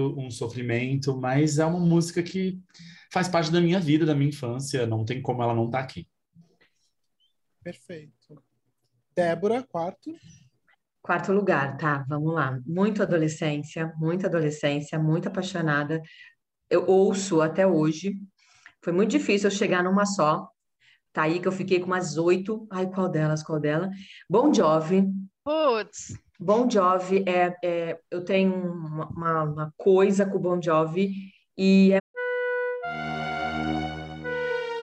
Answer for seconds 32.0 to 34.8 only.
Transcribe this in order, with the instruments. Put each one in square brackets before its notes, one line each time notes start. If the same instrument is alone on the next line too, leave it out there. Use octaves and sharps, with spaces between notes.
[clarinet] B4
[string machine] D#2 F#5 [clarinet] F5
[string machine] A#4 [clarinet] B4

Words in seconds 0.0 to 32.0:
um sofrimento, mas é uma música que faz parte da minha vida, da minha infância, não tem como ela não estar tá aqui. Perfeito. Débora, quarto. Quarto lugar, tá, vamos lá. Muito adolescência, muita adolescência, muito apaixonada. Eu ouço até hoje. Foi muito difícil eu chegar numa só. Tá aí que eu fiquei com umas oito. Ai, qual delas, qual dela? Bom Jovi. Putz. Bon Jovi é, é eu tenho uma, uma, coisa com o Bon Jovi e é